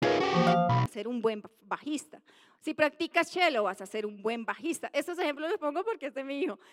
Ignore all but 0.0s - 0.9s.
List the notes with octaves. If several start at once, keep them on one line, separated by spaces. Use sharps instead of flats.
D#4 F4 G#4 A#4 B4 C#5
C#4 F#4 G4
E3 F3 A#3
F5
B1 B5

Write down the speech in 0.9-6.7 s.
a ser un buen bajista. Si practicas cello, vas a ser un buen bajista. Estos ejemplos los pongo porque es de mi hijo.